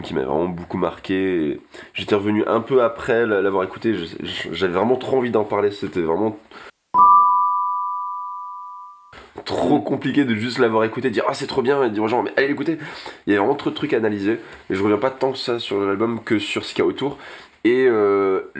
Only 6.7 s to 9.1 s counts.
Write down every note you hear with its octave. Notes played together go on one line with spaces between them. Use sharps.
B5 D6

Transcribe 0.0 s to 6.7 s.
qui m'a vraiment beaucoup marqué. J'étais revenu un peu après l'avoir écouté, j'avais vraiment trop envie d'en parler, c'était vraiment